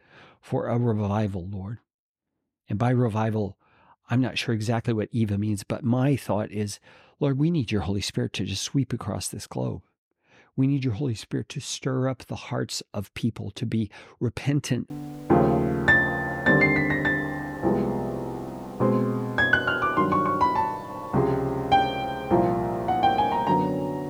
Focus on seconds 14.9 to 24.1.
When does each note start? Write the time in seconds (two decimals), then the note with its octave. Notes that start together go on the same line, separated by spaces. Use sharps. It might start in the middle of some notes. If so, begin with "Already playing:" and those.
Already playing: D3 B3
15.30 D#2 C#3 F3 A3
15.88 A6
16.46 D#2 D3 G3 C4 A6
16.61 C7
16.76 B6
16.90 A#6
17.05 A6
17.63 C2 C3 F3 G#3 B3
18.80 B2 G#3 C4
19.38 G#6
19.53 F#6
19.67 F6
19.82 D6
19.97 G2 D#3 F#3 C6
20.12 C#6
20.26 C#6
20.41 B5
20.55 A5
21.13 C#2 C3 F3 G#3
21.72 G5
22.31 C2 A#2 F3 A#3
22.88 F#5
23.03 G5
23.18 G#5
23.32 A#5
23.47 F#2 D3 F#3 B3 A#5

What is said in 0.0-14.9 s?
for a revival, Lord. And by revival, I'm not sure exactly what Eva means, but my thought is, Lord, we need your Holy Spirit to just sweep across this globe. We need your Holy Spirit to stir up the hearts of people to be repentant